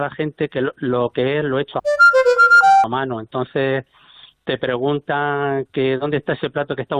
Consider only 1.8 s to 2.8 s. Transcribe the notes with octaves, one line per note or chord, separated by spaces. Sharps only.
D5
F6
C5
B4
F6
F6
G5